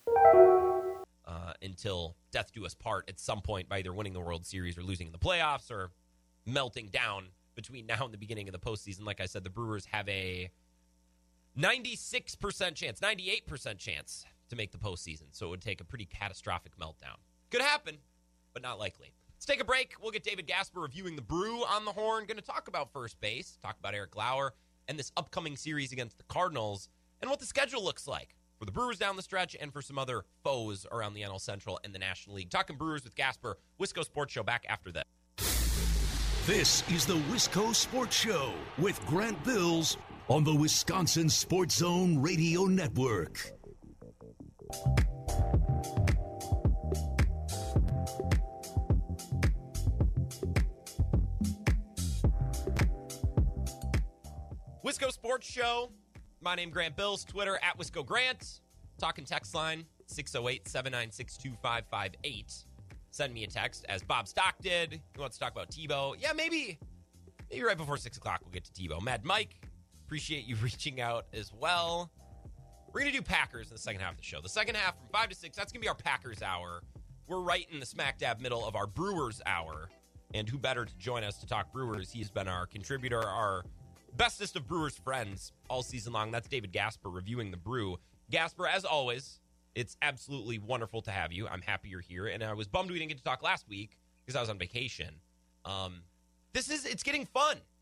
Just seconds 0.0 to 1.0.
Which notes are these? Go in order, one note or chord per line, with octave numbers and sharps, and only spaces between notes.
A#4
G5
E5
F#4